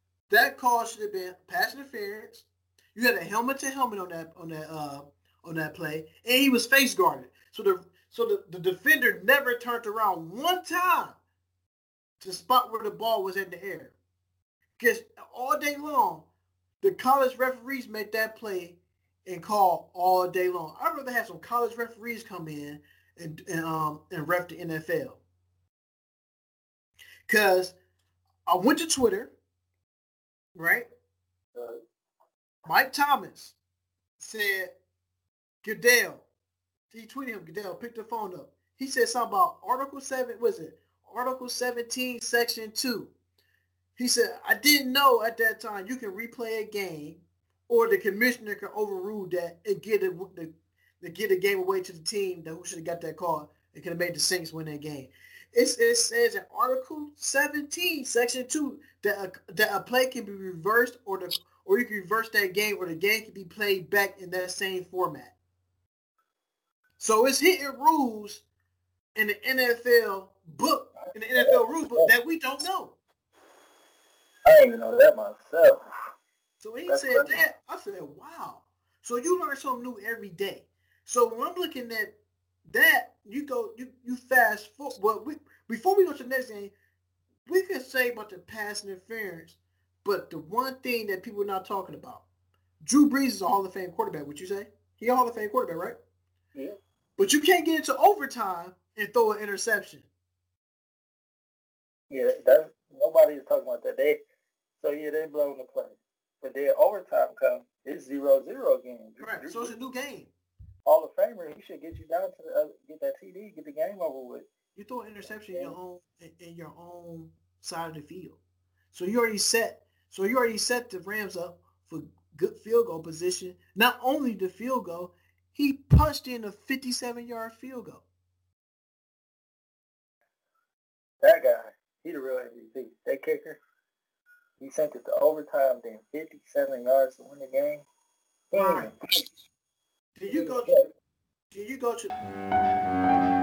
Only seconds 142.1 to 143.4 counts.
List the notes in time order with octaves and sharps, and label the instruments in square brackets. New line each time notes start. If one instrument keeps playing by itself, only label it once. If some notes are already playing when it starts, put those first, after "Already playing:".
Already playing: [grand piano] F#5
[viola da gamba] G2
[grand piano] F#5
[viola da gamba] F#2
[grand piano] F#5
G5